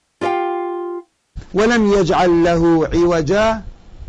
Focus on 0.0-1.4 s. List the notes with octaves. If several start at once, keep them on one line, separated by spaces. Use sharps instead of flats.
F4 G4 D#5 F5 G5